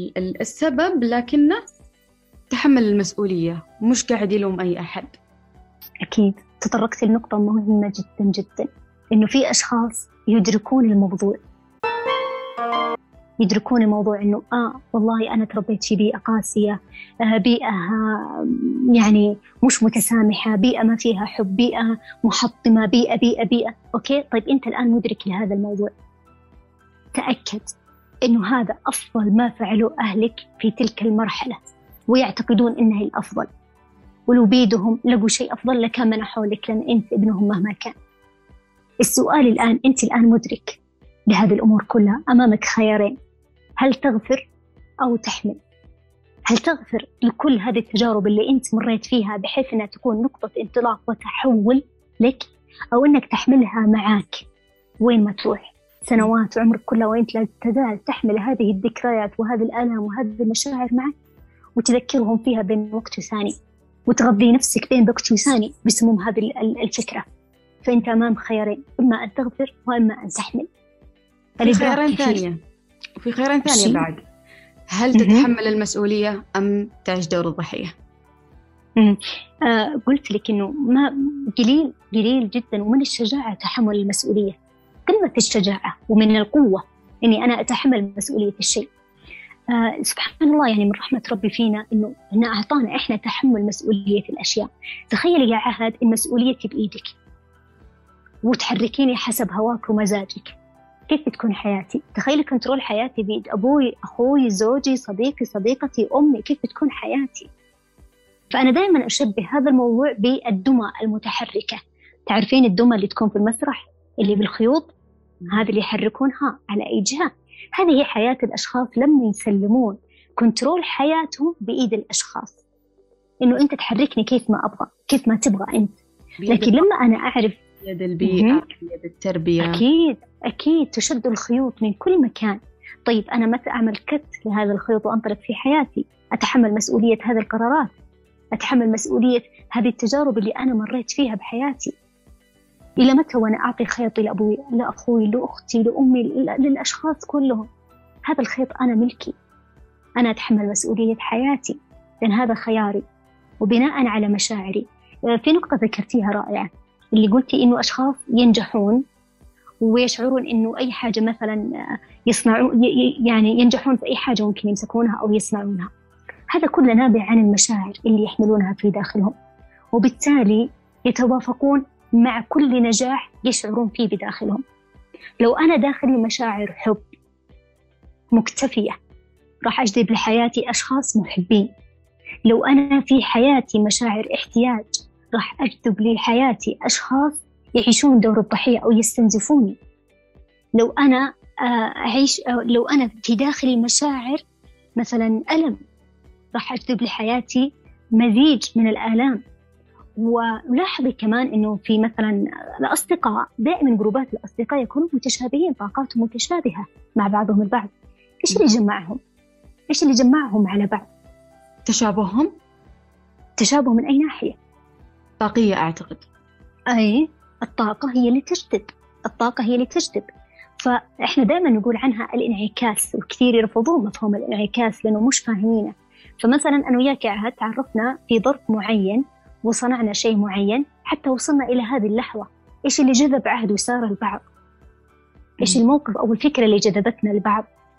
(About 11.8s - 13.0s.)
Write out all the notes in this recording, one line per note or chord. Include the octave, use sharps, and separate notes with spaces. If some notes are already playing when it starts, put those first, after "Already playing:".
A#4 A5 E6
C5 C6 C#6
A#3
D#3 C6 C#6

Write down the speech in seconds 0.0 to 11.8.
السبب لكنه تحمل المسؤولية مش قاعد يلوم أي أحد. أكيد. تطرقت لنقطة مهمة جدا جدا إنه في أشخاص يدركون الموضوع.